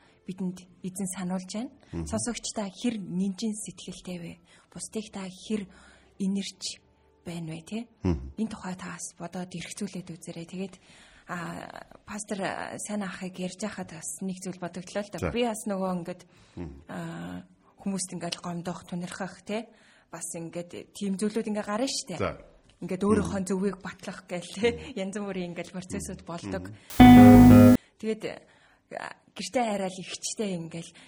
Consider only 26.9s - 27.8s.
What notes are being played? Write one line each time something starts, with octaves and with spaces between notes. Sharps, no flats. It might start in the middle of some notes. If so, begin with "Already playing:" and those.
G#1 B3
G#2
G#1
G#2